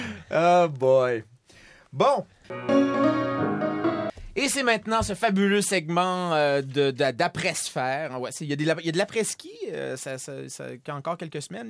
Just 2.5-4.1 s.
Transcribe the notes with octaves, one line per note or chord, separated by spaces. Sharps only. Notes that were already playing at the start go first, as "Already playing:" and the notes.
Already playing: B2 F#3
C#4
C#4
D#4
G#2 D#3 G#3
D#4
E4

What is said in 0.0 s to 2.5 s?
Oh boy. Bon.